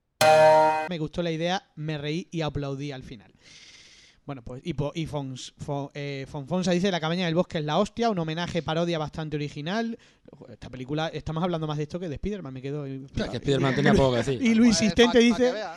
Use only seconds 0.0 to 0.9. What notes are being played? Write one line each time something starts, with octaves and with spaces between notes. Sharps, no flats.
D#3